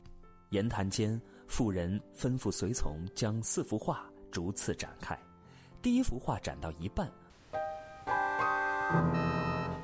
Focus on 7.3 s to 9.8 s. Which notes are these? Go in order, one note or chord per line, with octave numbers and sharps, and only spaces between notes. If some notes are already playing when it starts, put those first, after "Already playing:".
D#5 G5
D4 G4 C5 G5 G#5 B5
C6 C#6 D#6
F1 E2
D#5 E6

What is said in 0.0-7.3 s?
言谈间，妇人吩咐随从将四幅画逐次展开。第一幅画展到一半，